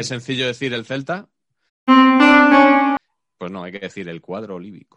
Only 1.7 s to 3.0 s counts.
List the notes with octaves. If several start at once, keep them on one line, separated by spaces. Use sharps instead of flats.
C4
D4
C#4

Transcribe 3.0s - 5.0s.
Pues no, hay que decir el cuadro olívico.